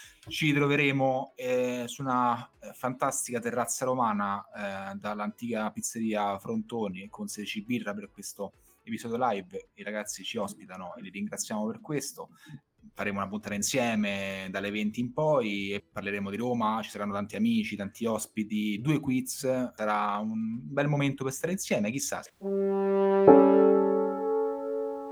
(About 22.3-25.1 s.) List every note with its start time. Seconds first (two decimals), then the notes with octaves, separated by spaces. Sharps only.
22.43 G3
23.27 C#4 A4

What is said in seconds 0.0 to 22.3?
ci troveremo eh, su una eh, fantastica terrazza romana eh, dall'antica pizzeria Frontoni con 16 birra per questo episodio live. I ragazzi ci ospitano e li ringraziamo per questo faremo una puntata insieme dalle 20 in poi e parleremo di Roma, ci saranno tanti amici, tanti ospiti, due quiz, sarà un bel momento per stare insieme, chissà.